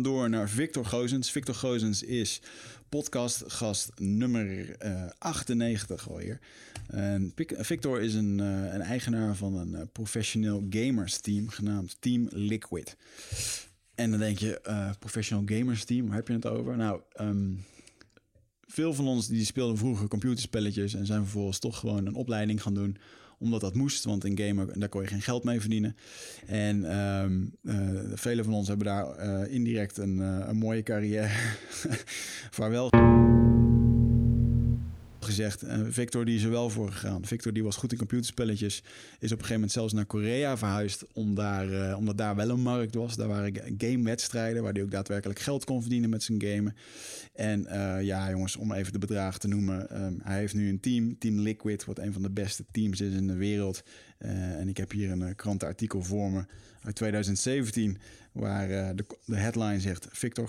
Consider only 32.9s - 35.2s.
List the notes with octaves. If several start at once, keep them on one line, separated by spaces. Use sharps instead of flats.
E1 A#2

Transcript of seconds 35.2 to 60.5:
gezegd. Victor die is er wel voor gegaan. Victor die was goed in computerspelletjes, is op een gegeven moment zelfs naar Korea verhuisd, om daar, omdat daar wel een markt was. Daar waren gamewedstrijden waar hij ook daadwerkelijk geld kon verdienen met zijn gamen. En ja, jongens, om even de bedragen te noemen. Um, hij heeft nu een team, Team Liquid, wat een van de beste teams is in de wereld. en ik heb hier een krant krantenartikel voor me uit 2017, waar uh, de, de, headline zegt: Victor